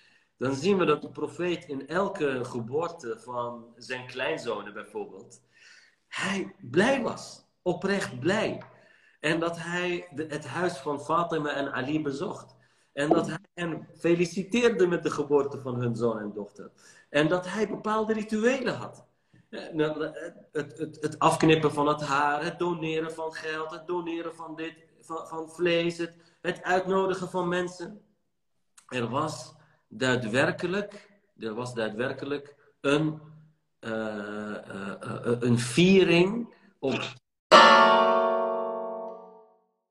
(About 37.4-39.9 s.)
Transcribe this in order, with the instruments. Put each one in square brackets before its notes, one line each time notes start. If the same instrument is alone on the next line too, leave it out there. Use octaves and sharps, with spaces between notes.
[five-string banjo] F#3 A3 A#3 D5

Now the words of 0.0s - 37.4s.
dan zien we dat de profeet in elke geboorte van zijn kleinzonen bijvoorbeeld, hij blij was, oprecht blij. En dat hij het huis van Fatima en Ali bezocht. En dat hij hen feliciteerde met de geboorte van hun zoon en dochter. En dat hij bepaalde rituelen had. Nou, het, het, het, afknippen van het haar, het doneren van geld, het doneren van dit, van, van vlees, het, uitnodigen van mensen. Er was daadwerkelijk, er was daadwerkelijk een, uh, uh, uh, een viering op,